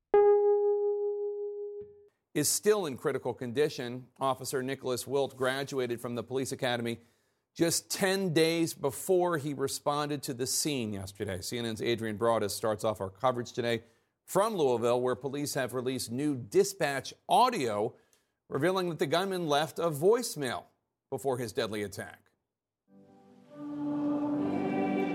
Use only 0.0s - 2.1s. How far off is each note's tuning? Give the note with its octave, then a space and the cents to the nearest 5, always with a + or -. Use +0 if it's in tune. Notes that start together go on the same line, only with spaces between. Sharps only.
G#4 -20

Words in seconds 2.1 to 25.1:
is still in critical condition. Officer Nicholas Wilt graduated from the police academy just 10 days before he responded to the scene yesterday. CNN's Adrienne Broaddus starts off our coverage today from Louisville, where police have released new dispatch audio revealing that the gunman left a voicemail before his deadly attack.